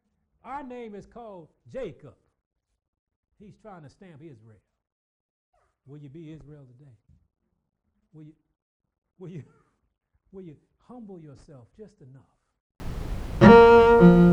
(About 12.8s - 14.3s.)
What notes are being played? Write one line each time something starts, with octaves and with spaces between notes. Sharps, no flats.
A#3
F3